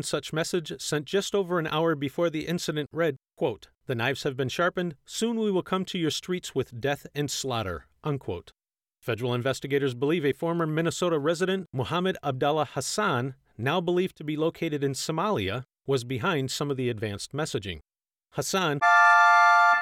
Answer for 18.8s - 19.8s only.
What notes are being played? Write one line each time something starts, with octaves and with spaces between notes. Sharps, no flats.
F5 A5 D6